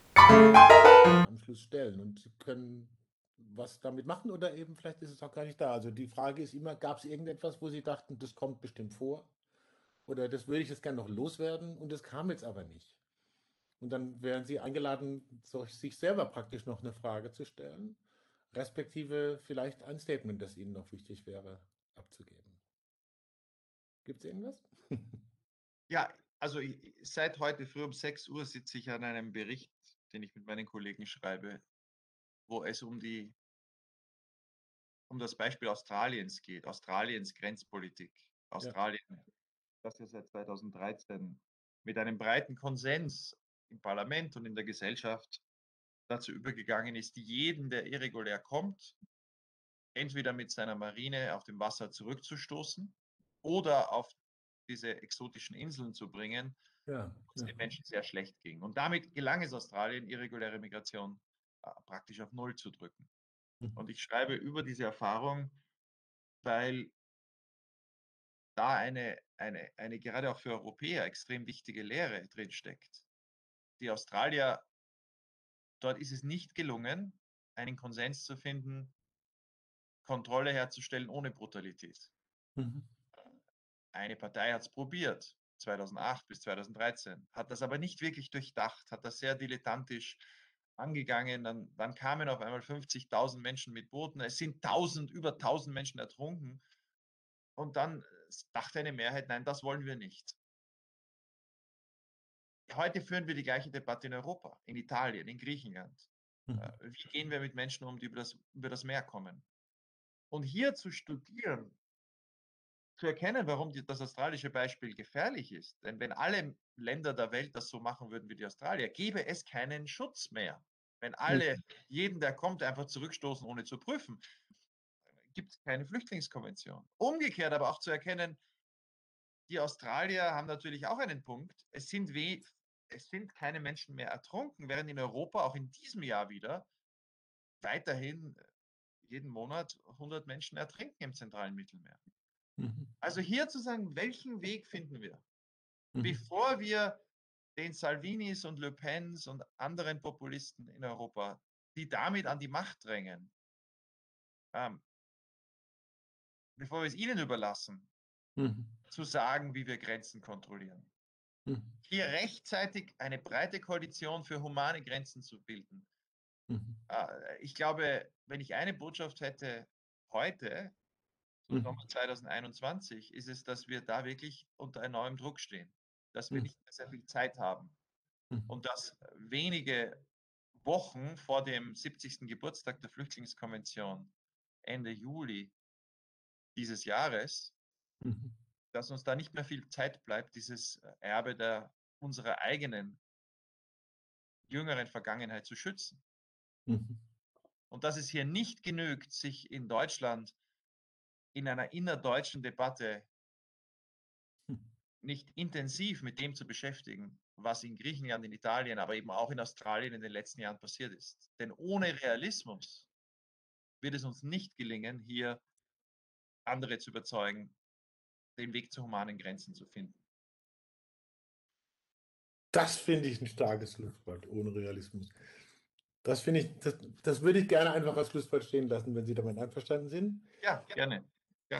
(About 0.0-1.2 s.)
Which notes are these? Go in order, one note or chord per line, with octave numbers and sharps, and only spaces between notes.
B5 C#6 D6 A6 C#7
C#3 A3
G5 G#5 C6
A#4 D#5 E5 A#5
A#4 B4 F#5 A5
F3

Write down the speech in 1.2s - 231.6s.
am Schluss stellen und Sie können was damit machen oder eben vielleicht ist es auch gar nicht da. Also die Frage ist immer, gab es irgendetwas, wo Sie dachten, das kommt bestimmt vor? Oder das würde ich jetzt gerne noch loswerden und das kam jetzt aber nicht. Und dann wären Sie eingeladen, sich selber praktisch noch eine Frage zu stellen, respektive vielleicht ein Statement, das Ihnen noch wichtig wäre, abzugeben. Gibt es irgendwas? Ja, also ich, seit heute früh um 6 Uhr sitze ich an einem Bericht, den ich mit meinen Kollegen schreibe, wo es um die um das Beispiel Australiens geht, Australiens Grenzpolitik. Australien, das ja seit 2013 mit einem breiten Konsens im Parlament und in der Gesellschaft dazu übergegangen ist, jeden, der irregulär kommt, entweder mit seiner Marine auf dem Wasser zurückzustoßen oder auf diese exotischen Inseln zu bringen, Ja, es den Menschen sehr schlecht ging. Und damit gelang es Australien, irreguläre Migration äh, praktisch auf Null zu drücken. Mhm. Und ich schreibe über diese Erfahrung, weil da eine, eine, eine gerade auch für Europäer extrem wichtige Lehre drinsteckt. Die Australier, dort ist es nicht gelungen, einen Konsens zu finden, Kontrolle herzustellen ohne Brutalität. Mhm. Eine Partei hat es probiert, 2008 bis 2013, hat das aber nicht wirklich durchdacht, hat das sehr dilettantisch angegangen. Dann, dann kamen auf einmal 50.000 Menschen mit Booten. Es sind 1000, über 1000 Menschen ertrunken. Und dann äh, dachte eine Mehrheit, nein, das wollen wir nicht. Heute führen wir die gleiche Debatte in Europa, in Italien, in Griechenland. Mhm. Äh, Wie gehen wir mit Menschen um, die über das, über das Meer kommen? Und hier zu studieren, zu erkennen, warum die, das australische Beispiel gefährlich ist. Denn wenn alle Länder der Welt das so machen würden wie die Australier, gäbe es keinen Schutz mehr. Wenn alle jeden, der kommt, einfach zurückstoßen, ohne zu prüfen, gibt es keine Flüchtlingskonvention. Umgekehrt aber auch zu erkennen, die Australier haben natürlich auch einen Punkt. Es sind, es sind keine Menschen mehr ertrunken, während in Europa auch in diesem Jahr wieder weiterhin äh, jeden Monat 100 Menschen ertrinken im zentralen Mittelmeer. Mhm. Also hier zu sagen, welchen Weg finden wir, Mhm. bevor wir den Salvinis und Le Pens und anderen Populisten in Europa, die damit an die Macht drängen, ähm, bevor wir es ihnen überlassen, Mhm. zu sagen, wie wir Grenzen kontrollieren. Mhm. Hier rechtzeitig eine breite Koalition für humane Grenzen zu bilden. Mhm. Äh, Ich glaube, wenn ich eine Botschaft hätte heute, Mhm. Sommer 2021, ist es, dass wir da wirklich unter enormem Druck stehen, dass wir nicht mehr sehr viel Zeit haben und dass wenige Wochen vor dem 70. Geburtstag der Flüchtlingskonvention Ende Juli dieses Jahres, Mhm. Dass uns da nicht mehr viel Zeit bleibt, dieses Erbe der unserer eigenen jüngeren Vergangenheit zu schützen. Mhm. Und dass es hier nicht genügt, sich in Deutschland in einer innerdeutschen Debatte Hm. nicht intensiv mit dem zu beschäftigen, was in Griechenland, in Italien, aber eben auch in Australien in den letzten Jahren passiert ist. Denn ohne Realismus wird es uns nicht gelingen, hier andere zu überzeugen, den Weg zu humanen Grenzen zu finden. Das finde ich ein starkes Schlusswort, ohne Realismus. Das finde ich, das, das würde ich gerne einfach als Schlusswort stehen lassen, wenn Sie damit einverstanden sind. Ja, gerne. Ja.